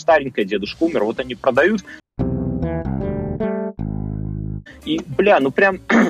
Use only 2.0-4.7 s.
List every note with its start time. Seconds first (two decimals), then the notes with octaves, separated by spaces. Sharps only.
2.19 B1 E2 C3
2.62 D#2 E3
2.85 C2
3.00 E1 D2 G3
3.40 G3 A3
3.79 G#1